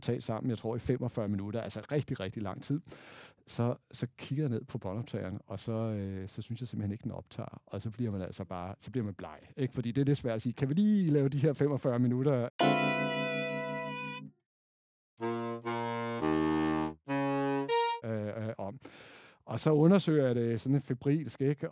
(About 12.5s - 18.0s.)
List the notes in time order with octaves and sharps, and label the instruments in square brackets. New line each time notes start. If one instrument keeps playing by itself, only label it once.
[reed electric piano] D3 G#3 C4 [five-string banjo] F4 F#4 [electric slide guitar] B4 [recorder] E5
[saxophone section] A#2
A#2
D#2
C#3
A#4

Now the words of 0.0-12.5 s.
talt sammen, jeg tror i 45 minutter, altså rigtig, rigtig lang tid, så, så kigger jeg ned på båndoptageren, og så, øh, så synes jeg simpelthen ikke, den optager. Og så bliver man altså bare, så bliver man bleg. Ikke? Fordi det er lidt svært at sige, kan vi lige lave de her 45 minutter